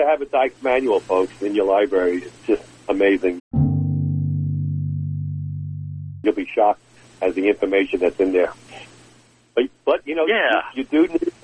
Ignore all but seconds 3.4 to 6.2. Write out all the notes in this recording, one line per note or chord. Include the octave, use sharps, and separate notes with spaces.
G2 D3 A#3 C4